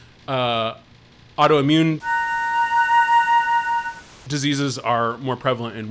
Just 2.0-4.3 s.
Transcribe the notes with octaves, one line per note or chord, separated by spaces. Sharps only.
A#5 F#6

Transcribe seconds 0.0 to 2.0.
uh, autoimmune